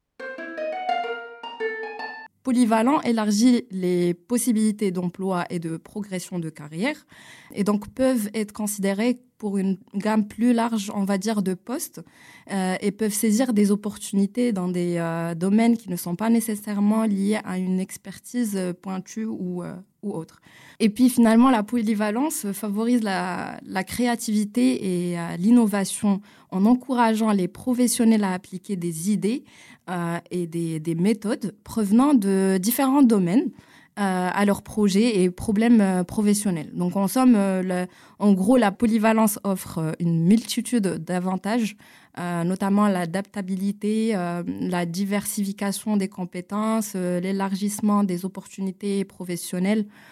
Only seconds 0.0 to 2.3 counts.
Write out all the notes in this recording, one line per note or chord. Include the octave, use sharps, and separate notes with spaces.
C5
E4
D#5
F#5
F5
A#4
A#5
A4
G#5
A5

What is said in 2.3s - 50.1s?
polyvalent élargit les possibilités d'emploi et de progression de carrière et donc peuvent être considérés pour une gamme plus large, on va dire, de postes euh, et peuvent saisir des opportunités dans des euh, domaines qui ne sont pas nécessairement liés à une expertise euh, pointue ou, ou autre. Et puis finalement, la polyvalence favorise la, la créativité et l'innovation en encourageant les professionnels à appliquer des idées et des, des méthodes provenant de différents domaines. Euh, à leurs projets et problèmes euh, professionnels. Donc en somme, euh, en gros, la polyvalence offre une multitude d'avantages, notamment l'adaptabilité, la diversification des compétences, l'élargissement des opportunités professionnelles,